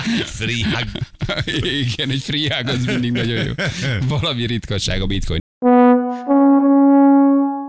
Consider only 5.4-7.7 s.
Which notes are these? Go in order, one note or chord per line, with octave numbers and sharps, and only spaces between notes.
B3
C#4
C#4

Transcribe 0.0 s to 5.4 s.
Free hug. Igen, egy free hug az mindig nagyon jó. Valami ritkasság a bitcoin.